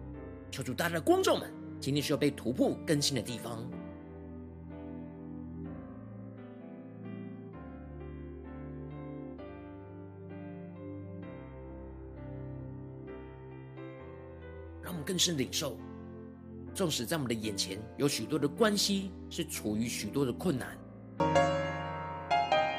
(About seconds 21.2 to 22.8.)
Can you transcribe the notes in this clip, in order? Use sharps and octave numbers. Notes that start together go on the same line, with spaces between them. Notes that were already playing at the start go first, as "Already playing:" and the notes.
Already playing: F2 D#3 A#4 C#5
C#5 F5
F5 G#5
D#5 G5